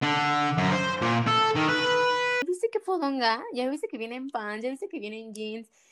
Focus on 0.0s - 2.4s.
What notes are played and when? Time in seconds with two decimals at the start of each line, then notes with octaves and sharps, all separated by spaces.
0.02 D3
0.58 F#2
0.72 C5
1.02 A#2
1.27 A4
1.55 D#3
1.68 B4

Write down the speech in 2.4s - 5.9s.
viste que fodonga, ya viste que viene en pants, ya viste que viene en jeans,